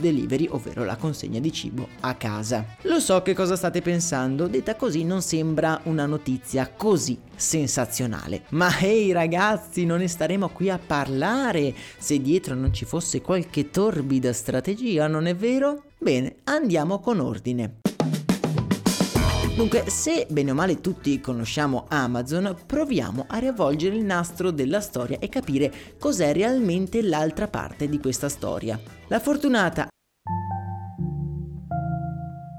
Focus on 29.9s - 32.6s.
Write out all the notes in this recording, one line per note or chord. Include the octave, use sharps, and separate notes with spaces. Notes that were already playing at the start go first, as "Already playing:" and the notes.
G2 F3 A5
G5
D2 D3 F3
E2 C#3 E3 F5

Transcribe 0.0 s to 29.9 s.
delivery, ovvero la consegna di cibo a casa. Lo so che cosa state pensando, detta così non sembra una notizia così sensazionale. Ma ehi hey ragazzi, non ne staremo qui a parlare se dietro non ci fosse qualche torbida strategia, non è vero? Bene, andiamo con ordine. Dunque, se bene o male tutti conosciamo Amazon, proviamo a riavvolgere il nastro della storia e capire cos'è realmente l'altra parte di questa storia. La fortunata